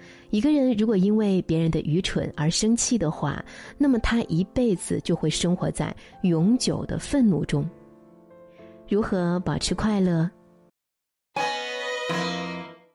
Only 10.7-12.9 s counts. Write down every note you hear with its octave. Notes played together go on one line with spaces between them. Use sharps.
B3 C#4 B4 D#5 G#5
F2 A#3 E4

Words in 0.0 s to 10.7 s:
：“一个人如果因为别人的愚蠢而生气的话，那么他一辈子就会生活在永久的愤怒中。”如何保持快乐？